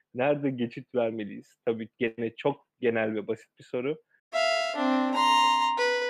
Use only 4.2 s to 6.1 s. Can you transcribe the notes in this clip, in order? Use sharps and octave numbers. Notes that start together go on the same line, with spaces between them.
E5 F5
C4 D4
A#5 C6
B4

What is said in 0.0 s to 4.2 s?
Nerede geçit vermeliyiz? Tabii gene çok genel ve basit bir soru